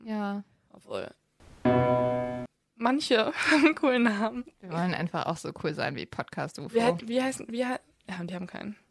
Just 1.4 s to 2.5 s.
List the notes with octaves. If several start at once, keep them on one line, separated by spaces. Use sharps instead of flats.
B2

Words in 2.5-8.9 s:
manche haben einen coolen Namen. Wir wollen einfach auch so cool sein wie Podcast UFO. Wie, heißt, wie heißt, wie heißt, ja, die haben keinen,